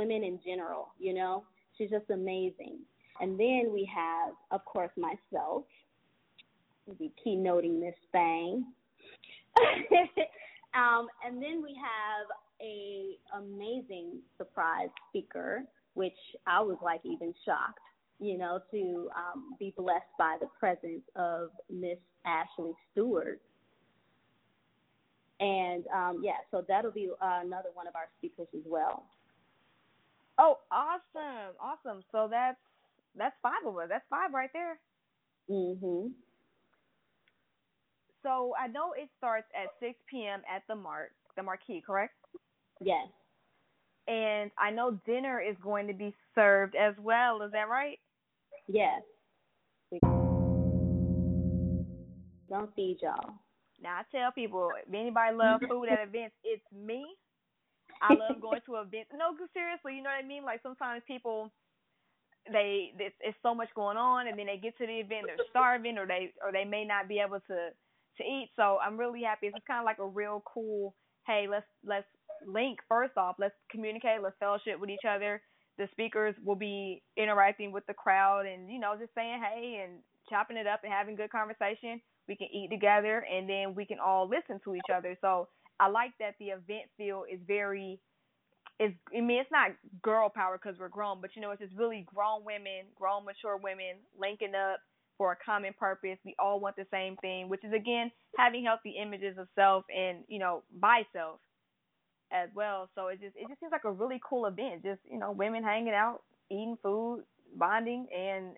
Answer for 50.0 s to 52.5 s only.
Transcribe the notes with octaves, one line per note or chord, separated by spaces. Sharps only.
B1 F2 F3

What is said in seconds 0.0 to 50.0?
women in general. You know, she's just amazing. And then we have, of course, myself. We'll be keynoting this thing. um, and then we have a amazing surprise speaker, which I was like even shocked, you know, to um, be blessed by the presence of Miss Ashley Stewart. And um, yeah, so that'll be uh, another one of our speakers as well. Oh, awesome, awesome! So that's that's five of us. That's five right there. Mhm. So I know it starts at 6 p.m. at the Mark, the Marquee, correct? Yes. And I know dinner is going to be served as well. Is that right? Yes. We're